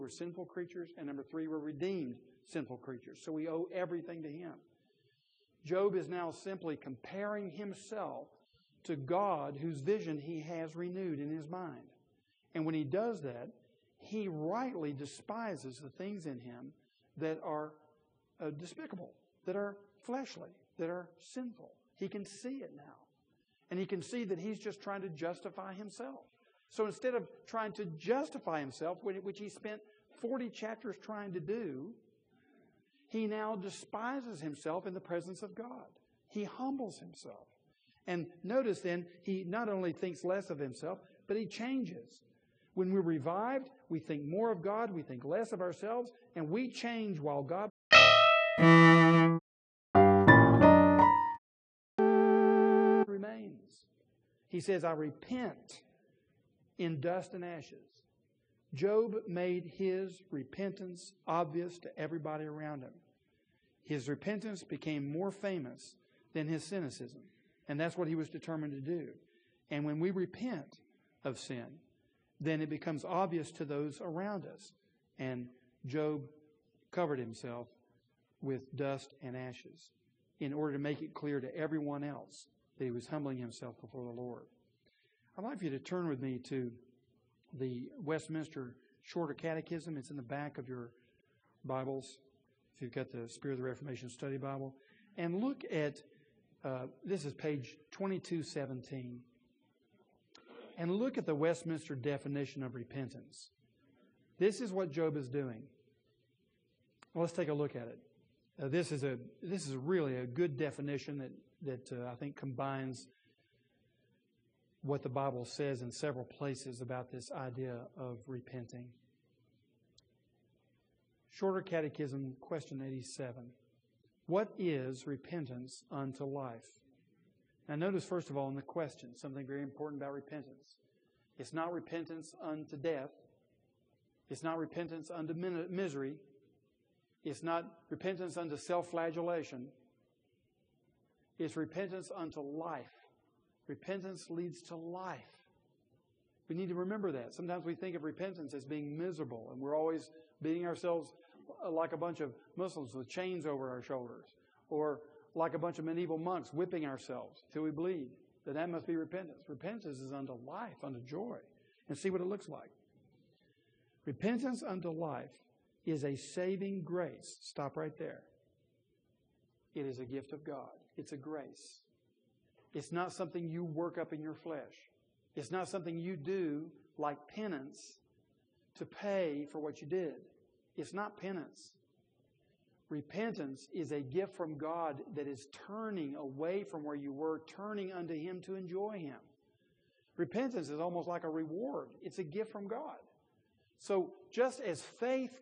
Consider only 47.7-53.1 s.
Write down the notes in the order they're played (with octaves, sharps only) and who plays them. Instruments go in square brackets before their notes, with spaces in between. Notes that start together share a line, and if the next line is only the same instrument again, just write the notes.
[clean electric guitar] D#5 E5
[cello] E3
[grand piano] G2 G4 F5
A1 A#2 C#4 B5 A6
F#2 D4 D#5 A#5
A#5 B5
[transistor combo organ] A3 G4